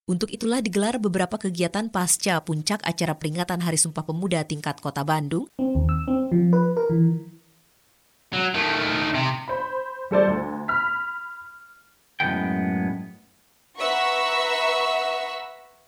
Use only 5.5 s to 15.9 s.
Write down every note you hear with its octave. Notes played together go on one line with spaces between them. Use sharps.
C4
D#2
E6
C4
F3
B4
A#4
E3
F#3
D#3 A3
C3
C5 B5
G3 A4 C5 D5
D2
B5 F6 B6
F#2 A2 F#3 G#3 B3 G5
B4 E5 F#5 A#5 C#6 E6